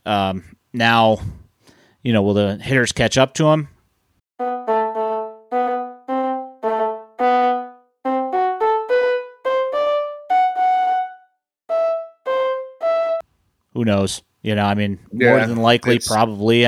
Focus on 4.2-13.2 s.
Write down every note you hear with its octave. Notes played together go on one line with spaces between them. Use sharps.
B3
A3
A3
B3
C4
A3
B3
C4
F#4
A4
B4
C5
D5
F#5
F#5
E5
C5
E5